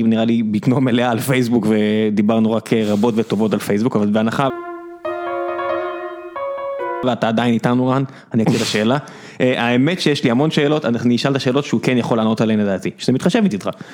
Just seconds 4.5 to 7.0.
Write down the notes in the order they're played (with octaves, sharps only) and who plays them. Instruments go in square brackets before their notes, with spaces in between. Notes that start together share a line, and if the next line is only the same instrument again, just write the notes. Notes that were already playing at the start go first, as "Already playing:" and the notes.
Already playing: [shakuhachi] F4
[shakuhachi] F4 [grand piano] D#5
[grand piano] C#5
D#5
C#5
D#5
C#5
C#5
[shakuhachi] F#4 [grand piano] B4
[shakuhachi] F4